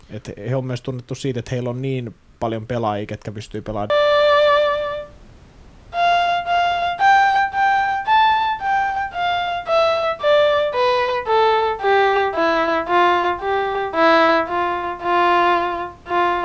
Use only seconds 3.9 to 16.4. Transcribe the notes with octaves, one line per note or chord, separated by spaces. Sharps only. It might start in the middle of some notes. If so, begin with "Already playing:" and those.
Already playing: D5
F5
F5
G5
G5
A5
G5
F5
E5
D5
B4
A4
G4
E4
F4
G4
E4
F4
F4
F4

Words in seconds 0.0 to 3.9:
Et he on myös tunnettu siitä, että heillä on niin paljon pelaajia, ketkä pystyy pelaamaan